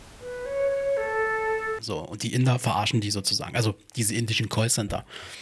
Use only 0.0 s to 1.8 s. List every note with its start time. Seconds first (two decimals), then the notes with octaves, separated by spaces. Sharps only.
0.21 B4
0.46 C#5
0.72 C#5
0.97 A4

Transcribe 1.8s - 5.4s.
So und die Inder verarschen die sozusagen, also diese indischen Callcenter.